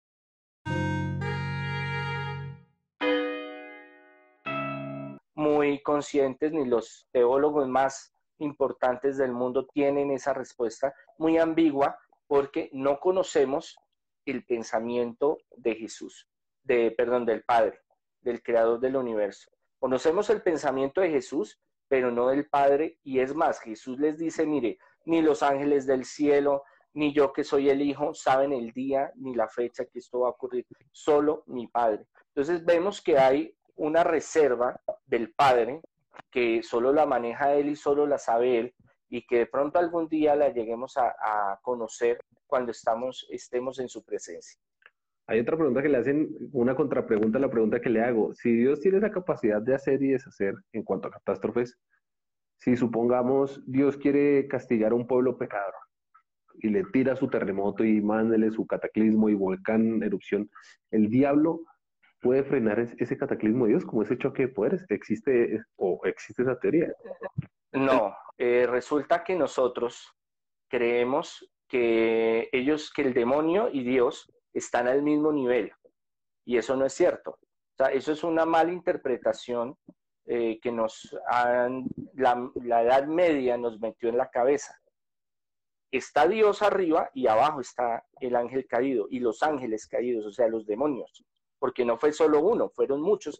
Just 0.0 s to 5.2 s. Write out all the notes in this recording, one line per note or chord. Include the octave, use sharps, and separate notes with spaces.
F#2 C#3 F3 F#3 A#3 D#4
G#4 A#4
D4 F#4 G#4 B4 D#5
C#2 C#3 E5